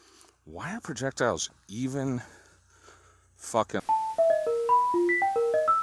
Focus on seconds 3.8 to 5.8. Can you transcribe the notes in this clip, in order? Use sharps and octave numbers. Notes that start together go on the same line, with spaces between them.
A5
E5
D#5
A#4
B5
F4
B6
G5
A#4
D#5
E6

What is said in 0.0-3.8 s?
why are projectiles even fucking